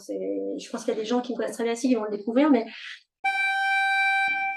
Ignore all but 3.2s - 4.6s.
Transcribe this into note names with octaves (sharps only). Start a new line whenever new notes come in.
G5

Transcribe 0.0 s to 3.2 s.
c'est je pense qu'il y a des gens qui me connaissent très bien ici qui vont le découvrir mais